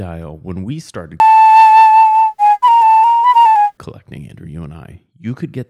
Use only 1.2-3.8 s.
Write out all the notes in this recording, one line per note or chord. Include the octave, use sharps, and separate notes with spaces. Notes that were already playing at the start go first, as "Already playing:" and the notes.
Already playing: A5
G#5
B5
A#5
A5
A#5
B5
A#5
A5
G#5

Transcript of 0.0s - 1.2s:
dial when we started